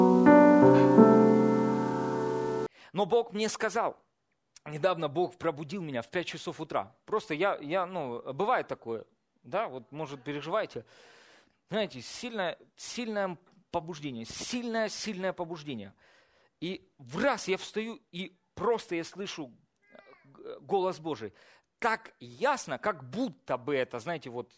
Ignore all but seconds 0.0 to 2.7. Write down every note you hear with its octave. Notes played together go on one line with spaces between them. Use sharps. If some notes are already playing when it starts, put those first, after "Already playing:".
Already playing: F#3 B3
D4
C3
A3